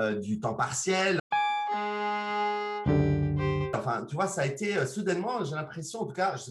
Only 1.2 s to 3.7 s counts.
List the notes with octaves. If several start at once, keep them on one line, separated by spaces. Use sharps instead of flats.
G#5 D6
G#3 G#4
C#2 F#2 D3 G4
G4 C5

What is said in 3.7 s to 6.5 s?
Enfin, tu vois, ça a été soudainement, j'ai l'impression, en tout cas, je ne sais